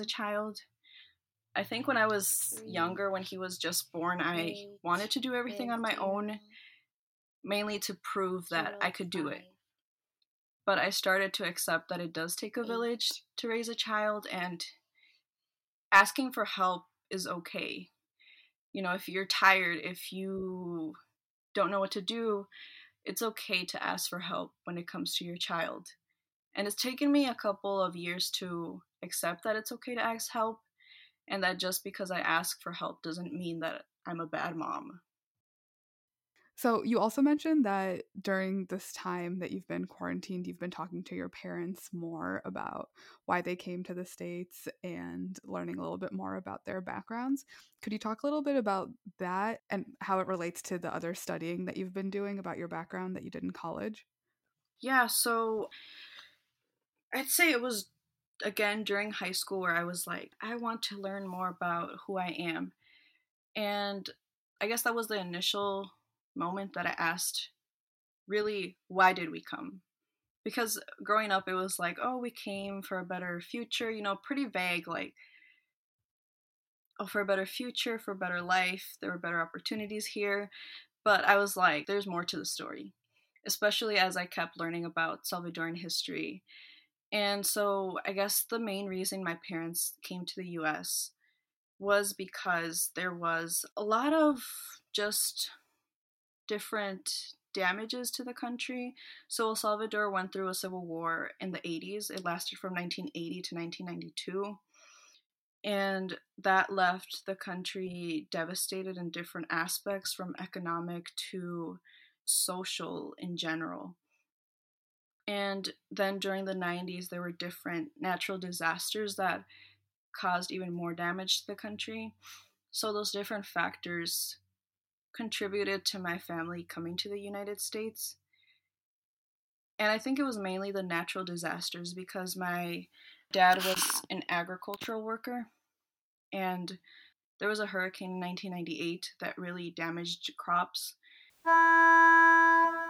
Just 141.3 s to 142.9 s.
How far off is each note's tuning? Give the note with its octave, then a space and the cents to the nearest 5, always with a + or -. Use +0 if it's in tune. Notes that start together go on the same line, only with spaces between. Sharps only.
E4 +5